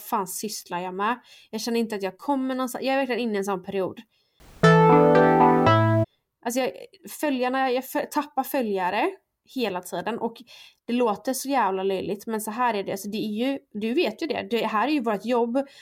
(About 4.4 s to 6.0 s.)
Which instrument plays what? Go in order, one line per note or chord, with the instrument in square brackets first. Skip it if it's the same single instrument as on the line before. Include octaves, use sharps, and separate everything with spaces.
[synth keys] E3 A4
B3 D4
E3 G4
B3 D4
A2 E4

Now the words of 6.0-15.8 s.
Alltså jag, följarna, jag tappar följare hela tiden och det låter så jävla löjligt men så här är det, alltså det är ju, du vet ju det, det här är ju vårt jobb